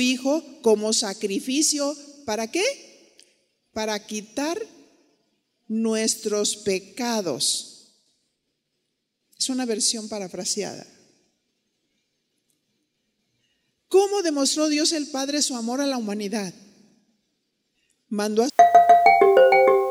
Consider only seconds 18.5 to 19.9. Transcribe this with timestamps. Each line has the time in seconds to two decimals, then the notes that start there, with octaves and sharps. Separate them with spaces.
18.59 F5
18.75 F5
18.89 F5
19.06 G5
19.21 G4
19.37 C5
19.52 G5
19.68 G4